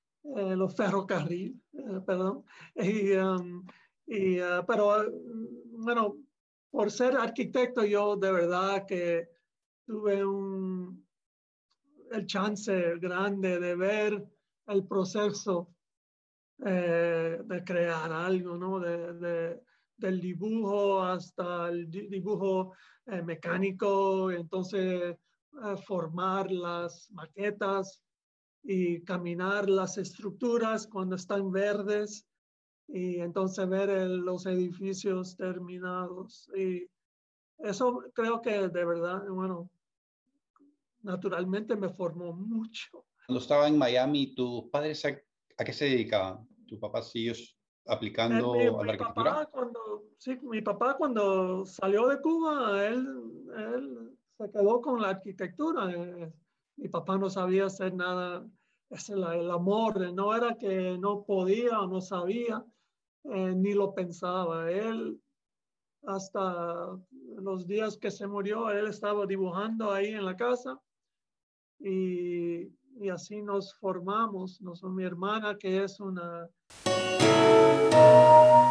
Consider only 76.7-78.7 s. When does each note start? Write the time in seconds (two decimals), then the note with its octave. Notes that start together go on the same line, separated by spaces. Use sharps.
76.86 F#4 C#5
77.20 C#3 F#3 E4 A4
77.92 B2 A#5